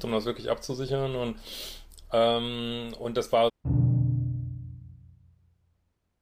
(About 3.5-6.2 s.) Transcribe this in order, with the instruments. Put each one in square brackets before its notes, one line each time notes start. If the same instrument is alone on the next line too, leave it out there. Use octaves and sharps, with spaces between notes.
[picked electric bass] E1 B1 F2 D3